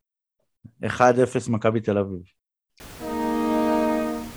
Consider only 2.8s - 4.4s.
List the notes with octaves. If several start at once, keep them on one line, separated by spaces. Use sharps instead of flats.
G#3 A#3 D#4